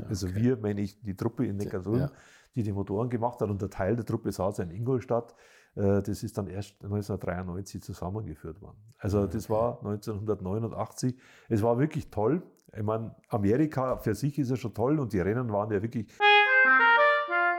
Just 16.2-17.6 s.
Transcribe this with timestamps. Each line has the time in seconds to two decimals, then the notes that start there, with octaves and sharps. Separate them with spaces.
16.21 G#4
16.47 C5
16.65 C4
16.79 A#4
16.98 D5
17.30 F4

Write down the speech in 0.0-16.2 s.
Also wir, meine ich, die Truppe in Neckarsulm, Ja. die die Motoren gemacht hat und der Teil der Truppe saß in Ingolstadt. Äh, Das ist dann erst 1993 zusammengeführt worden. Also das war 1989. Es war wirklich toll. Ich meine, Amerika für sich ist ja schon toll und die Rennen waren ja wirklich